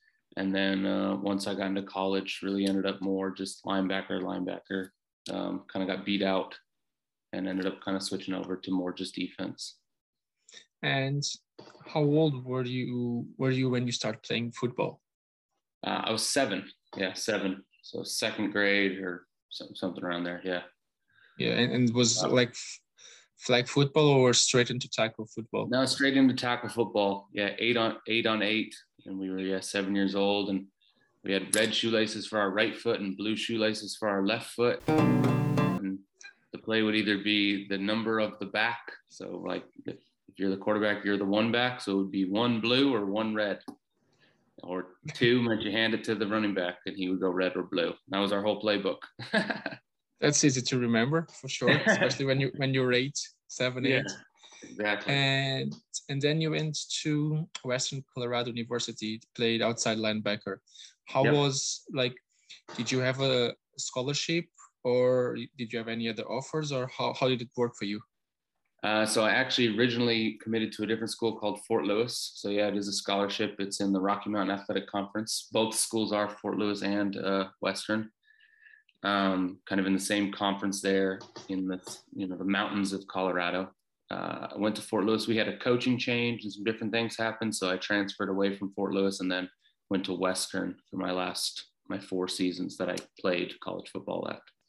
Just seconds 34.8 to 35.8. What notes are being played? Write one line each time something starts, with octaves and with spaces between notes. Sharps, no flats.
D#3
B2 D3 F#3 B3
C#3
D3
D3 F#3 A3 C4 F4